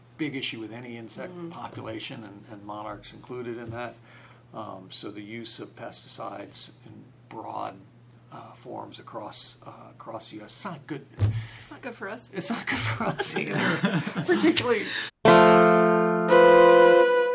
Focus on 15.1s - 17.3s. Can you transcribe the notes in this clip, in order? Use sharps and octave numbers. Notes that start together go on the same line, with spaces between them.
F3 A3
F4 B4 C5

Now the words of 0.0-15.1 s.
big issue with any insect Mm-hmm. population and, and monarchs included in that. Um, so the use of pesticides in broad uh, forms across uh, across the U.S. It's not good. It's not good for us. It's not good for us either, particularly